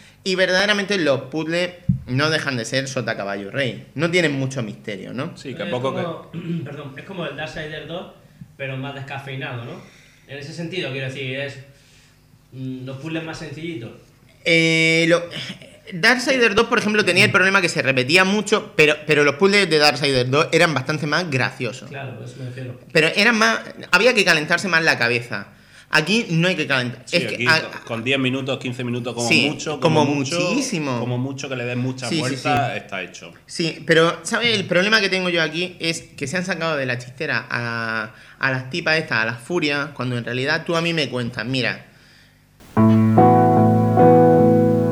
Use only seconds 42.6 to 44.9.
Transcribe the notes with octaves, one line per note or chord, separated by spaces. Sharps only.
A2
E3 B3 F#4
A2
E3 B3 F#4
A2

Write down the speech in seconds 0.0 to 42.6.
y verdaderamente los puzzles no dejan de ser sota caballo rey. No tienen mucho misterio, ¿no? Sí, que Es poco que. como- Perdón, es como el Darksiders 2, pero más descafeinado, ¿no? En ese sentido, quiero decir, es mm, los puzzles más sencillitos. Eh, lo- Darksiders 2, por ejemplo, tenía el problema que se repetía mucho, pero, pero los puzzles de Darksiders 2 eran bastante más graciosos. Claro, pues me refiero. Pero eran más. Había que calentarse más la cabeza. Aquí no hay que calentar. Sí, es que a- con- con 10 minutos, 15 minutos como Sí, mucho. como mucho, muchísimo. Como mucho que le des Sí, vueltas, sí. está hecho. Sí, pero ¿sabes? El problema que tengo yo aquí es que se han sacado de la chistera a, a las tipas estas, a las furias, cuando en realidad tú a mí me cuentas, mira,